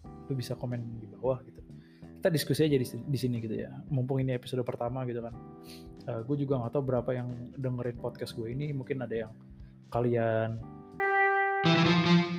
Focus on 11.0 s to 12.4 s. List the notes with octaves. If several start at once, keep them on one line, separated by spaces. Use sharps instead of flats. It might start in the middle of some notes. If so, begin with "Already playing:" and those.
Already playing: G4
E3
E3
F3
F3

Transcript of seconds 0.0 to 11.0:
lu bisa komen di bawah gitu. Kita diskusi aja di, di sini gitu ya. Mumpung ini episode pertama gitu kan. Uh, gue juga nggak tahu berapa yang dengerin podcast gue ini. Mungkin ada yang kalian